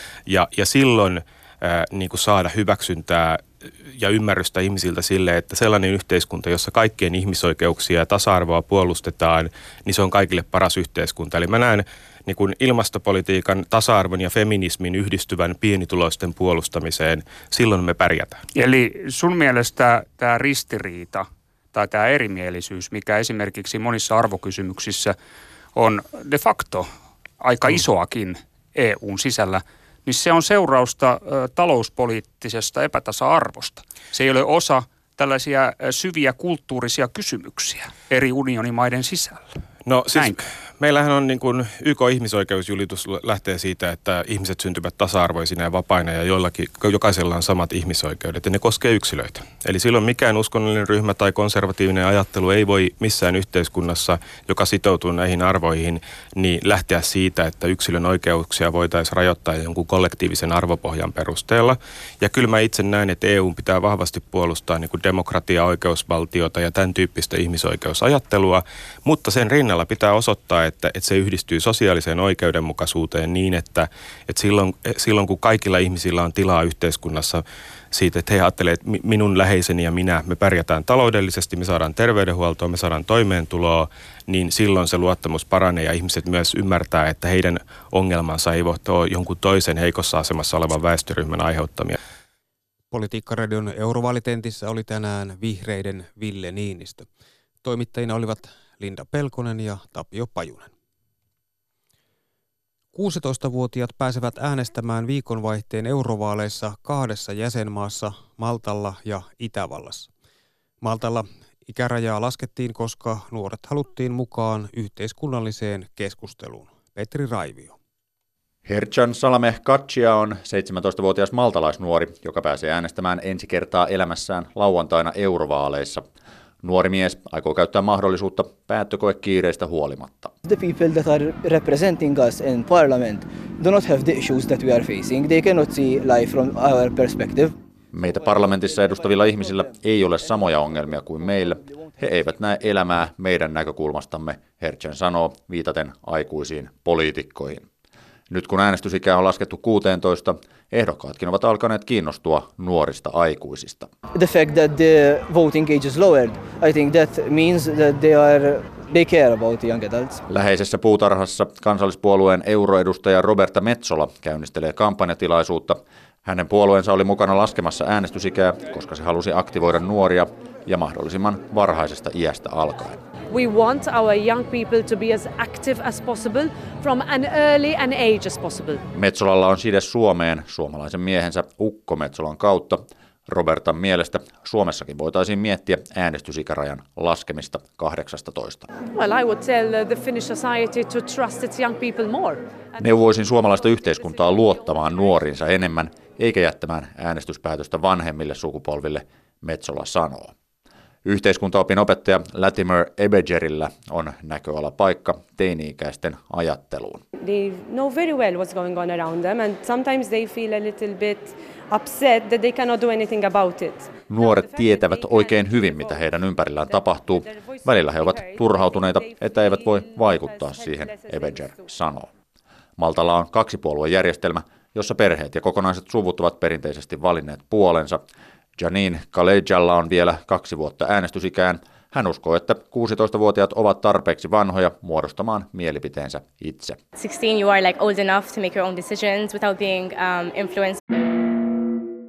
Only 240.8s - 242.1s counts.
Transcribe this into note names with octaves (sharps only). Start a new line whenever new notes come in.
A#3 F4 B4 E5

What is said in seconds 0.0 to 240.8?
ja, ja silloin ää, niin kuin saada hyväksyntää ja ymmärrystä ihmisiltä sille, että sellainen yhteiskunta, jossa kaikkien ihmisoikeuksia ja tasa-arvoa puolustetaan, niin se on kaikille paras yhteiskunta. Eli mä näen niin kuin ilmastopolitiikan, tasa-arvon ja feminismin yhdistyvän pienituloisten puolustamiseen, silloin me pärjätään. Eli sun mielestä tämä ristiriita tai tämä erimielisyys, mikä esimerkiksi monissa arvokysymyksissä on de facto aika mm. isoakin EUn sisällä, niin se on seurausta talouspoliittisesta epätasa-arvosta. Se ei ole osa tällaisia syviä kulttuurisia kysymyksiä eri unionimaiden sisällä. No siis Näin meillähän on niin kuin YK-ihmisoikeusjulitus lähtee siitä, että ihmiset syntyvät tasa-arvoisina ja vapaina ja joillakin, jokaisella on samat ihmisoikeudet ja ne koskee yksilöitä. Eli silloin mikään uskonnollinen ryhmä tai konservatiivinen ajattelu ei voi missään yhteiskunnassa, joka sitoutuu näihin arvoihin, niin lähteä siitä, että yksilön oikeuksia voitaisiin rajoittaa jonkun kollektiivisen arvopohjan perusteella. Ja kyllä mä itse näen, että EU pitää vahvasti puolustaa niin kuin demokratiaa, oikeusvaltiota ja tämän tyyppistä ihmisoikeusajattelua, mutta sen rinnalla pitää osoittaa, että, että se yhdistyy sosiaaliseen oikeudenmukaisuuteen niin, että, että silloin, silloin kun kaikilla ihmisillä on tilaa yhteiskunnassa siitä, että he ajattelevat, että minun läheiseni ja minä, me pärjätään taloudellisesti, me saadaan terveydenhuoltoa, me saadaan toimeentuloa, niin silloin se luottamus paranee ja ihmiset myös ymmärtää, että heidän ongelmansa ei voi olla jonkun toisen heikossa asemassa olevan väestöryhmän aiheuttamia. Politiikkaradion eurovalitentissä oli tänään vihreiden Ville Niinistö. Toimittajina olivat Linda Pelkonen ja Tapio Pajunen. 16-vuotiaat pääsevät äänestämään viikonvaihteen eurovaaleissa kahdessa jäsenmaassa, Maltalla ja Itävallassa. Maltalla ikärajaa laskettiin, koska nuoret haluttiin mukaan yhteiskunnalliseen keskusteluun. Petri Raivio. Herchan Salameh Katsia on 17-vuotias maltalaisnuori, joka pääsee äänestämään ensi kertaa elämässään lauantaina eurovaaleissa– Nuori mies aikoo käyttää mahdollisuutta päättökoekiireistä huolimatta. The people that are representing us in parliament do not have the issues that we are facing. They cannot see life from our perspective. Meitä parlamentissa edustavilla ihmisillä ei ole samoja ongelmia kuin meillä. He eivät näe elämää meidän näkökulmastamme, Hertzen sanoo, viitaten aikuisiin poliitikkoihin. Nyt kun äänestysikää on laskettu 16, ehdokkaatkin ovat alkaneet kiinnostua nuorista aikuisista. The fact that the voting age is lowered, I think that means that they are they care about young adults. Läheisessä puutarhassa kansallispuolueen euroedustaja Roberta Metsola käynnistelee kampanjatilaisuutta. Hänen puolueensa oli mukana laskemassa äänestysikää, koska se halusi aktivoida nuoria ja mahdollisimman varhaisesta iästä alkaen. We want our young people to be as active as possible from an early an age as possible. Metsolalla on side Suomeen suomalaisen miehensä Ukko Metsolan kautta. Robertan mielestä Suomessakin voitaisiin miettiä äänestysikärajan laskemista 18. Well, I would tell the Finnish society to trust its young people more. Neuvoisin suomalaista yhteiskuntaa luottamaan nuoriinsa enemmän, eikä jättämään äänestyspäätöstä vanhemmille sukupolville, Metsola sanoo. Yhteiskuntaopin opettaja Latimer Ebegerillä on näköalapaikka teini-ikäisten ajatteluun. They know very well what's going on around them and sometimes they feel a little bit upset that they cannot do anything about it. Nuoret tietävät oikein hyvin, mitä heidän ympärillään tapahtuu. Välillä he ovat turhautuneita, että eivät voi vaikuttaa siihen, Ebeger sanoo. Maltalla on kaksipuoluejärjestelmä, jossa perheet ja kokonaiset suvut ovat perinteisesti valinneet puolensa. Janine Kalejalla on vielä kaksi vuotta äänestysikään. Hän uskoo, että 16-vuotiaat ovat tarpeeksi vanhoja muodostamaan mielipiteensä itse. 16 you are like old enough to make your own decisions without being um, influenced